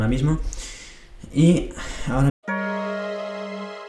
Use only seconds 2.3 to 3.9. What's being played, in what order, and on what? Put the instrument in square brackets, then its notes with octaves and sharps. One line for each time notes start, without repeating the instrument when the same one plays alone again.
[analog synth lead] G3 [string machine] G#4 E5 C6 [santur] A#4 C#5 [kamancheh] D#5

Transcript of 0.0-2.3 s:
ahora mismo. Y ahora